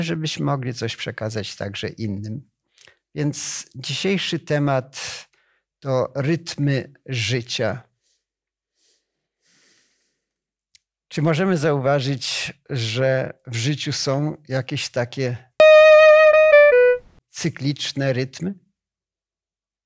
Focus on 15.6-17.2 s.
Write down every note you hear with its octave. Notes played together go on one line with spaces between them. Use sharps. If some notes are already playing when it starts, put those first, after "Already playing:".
Already playing: D#5
D#5
D5
B4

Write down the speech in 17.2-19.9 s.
cykliczne rytmy?